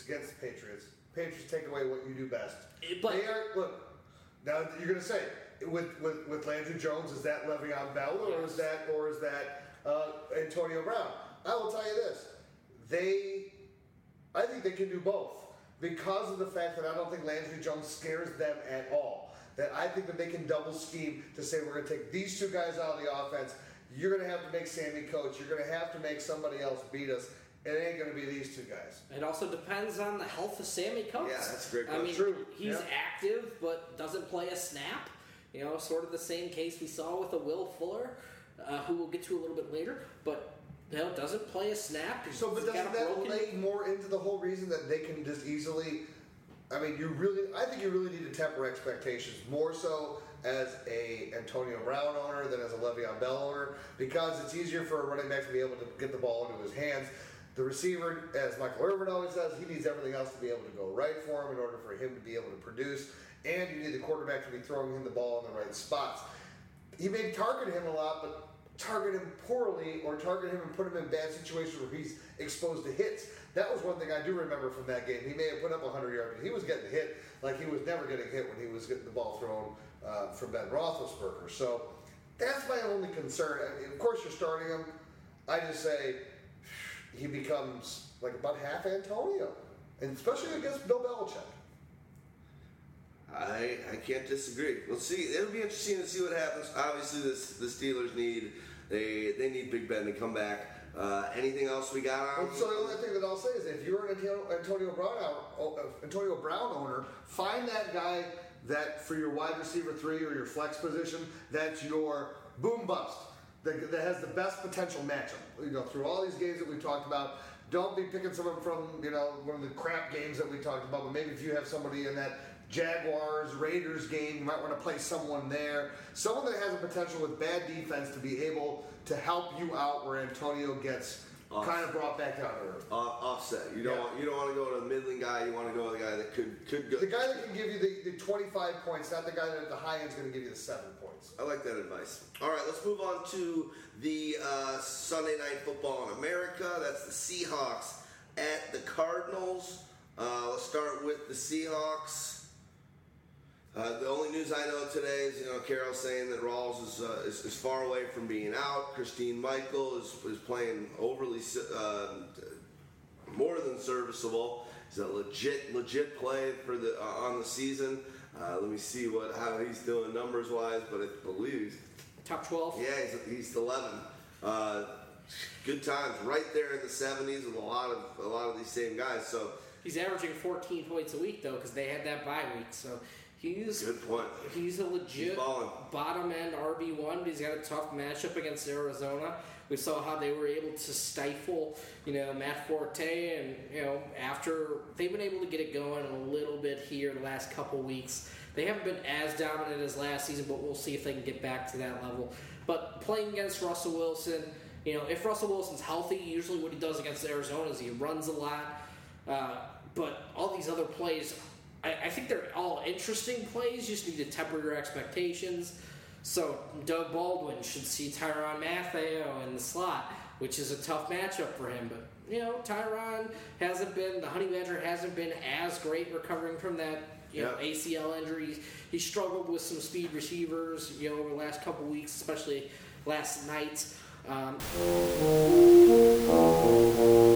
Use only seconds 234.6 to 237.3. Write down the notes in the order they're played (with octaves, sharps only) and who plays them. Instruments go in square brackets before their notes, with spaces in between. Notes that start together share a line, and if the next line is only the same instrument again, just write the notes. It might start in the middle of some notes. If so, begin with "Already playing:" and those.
[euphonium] F2
D#3
F4
A#3
E2
A#2
A#2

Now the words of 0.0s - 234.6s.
against the Patriots. Patriots take away what you do best. Eh, but- they are look. Now you're gonna say with with with Landry Jones, is that Le'Veon Bell or is that or is that uh, Antonio Brown? I will tell you this: they, I think they can do both because of the fact that I don't think Landry Jones scares them at all. That I think that they can double scheme to say we're gonna take these two guys out of the offense. You're gonna have to make Sammie Coates. You're gonna have to make somebody else beat us. It ain't gonna be these two guys. It also depends on the health of Sammie Coates. Yeah, that's a great I mean, True, he's yeah. active but doesn't play a snap. You know, sort of the same case we saw with a Will Fuller, uh, who we'll get to a little bit later, but know, doesn't play a snap. He's So, but doesn't that broken- lay more into the whole reason that they can just easily? I mean, you really, I think you really need to temper expectations more so as a Antonio Brown owner than as a Le'Veon Bell owner because it's easier for a running back to be able to get the ball into his hands. The receiver, as Michael Irvin always says, he needs everything else to be able to go right for him in order for him to be able to produce, and you need the quarterback to be throwing him the ball in the right spots. He may target him a lot, but target him poorly or target him and put him in bad situations where he's exposed to hits. That was one thing I do remember from that game. He may have put up 100 yards, but he was getting hit like he was never getting hit when he was getting the ball thrown uh, from Ben Roethlisberger. So that's my only concern. I mean, of course, you're starting him. I just say he becomes like about half Antonio, and especially against Bill Belichick. I I can't disagree. We'll see. It'll be interesting to see what happens. Obviously, this the Steelers need they they need Big Ben to come back. Uh, anything else we got on? So the only thing that I'll say is, if you're an Antonio, Brown uh, Antonio Brown owner, find that guy that for your wide receiver three or your flex position, that's your boom bust. That, that has the best potential matchup. You know, through all these games that we've talked about, don't be picking someone from you know one of the crap games that we talked about. But maybe if you have somebody in that Jaguars Raiders game, you might want to play someone there, someone that has a potential with bad defense to be able to help you out where Antonio gets Off. kind of brought back down to earth. Off, offset. You don't Yeah. want, you don't want to go to the middling guy. You want to go to the guy that could could go. The guy that can give you the, the 25 points, not the guy that at the high end is going to give you the seven points. I like that advice. All right, let's move on to the uh, Sunday Night Football in America. That's the Seahawks at the Cardinals. Uh, let's start with the Seahawks. Uh, the only news I know today is, you know, Carroll saying that Rawls is, uh, is, is far away from being out. Christine Michael is, is playing overly uh, more than serviceable. He's a legit legit play for the uh, on the season. Uh, let me see what how he's doing numbers wise, but I believe he's top 12. yeah, he's, he's 11. Uh, good times, right there in the 70s with a lot of a lot of these same guys. So He's averaging 14 points a week though, because they had that bye week. So he's good point. He's a legit He's bottom end RB one, but he's got a tough matchup against Arizona. We saw how they were able to stifle, you know, Matt Forte, and you know, after they've been able to get it going a little bit here the last couple weeks. They haven't been as dominant as last season, but we'll see if they can get back to that level. But playing against Russell Wilson, you know, if Russell Wilson's healthy, usually what he does against Arizona is he runs a lot. Uh, but all these other plays, I, I think they're all interesting plays. You just need to temper your expectations. So Doug Baldwin should see Tyrann Mathieu in the slot, which is a tough matchup for him. But you know, Tyrann hasn't been the Honey Badger hasn't been as great recovering from that you know ACL injury. He struggled with some speed receivers, you know, over the last couple weeks, especially last night um,